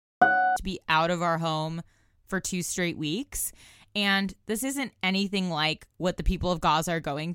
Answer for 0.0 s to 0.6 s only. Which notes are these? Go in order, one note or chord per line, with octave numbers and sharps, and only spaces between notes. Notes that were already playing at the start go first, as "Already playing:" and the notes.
F#5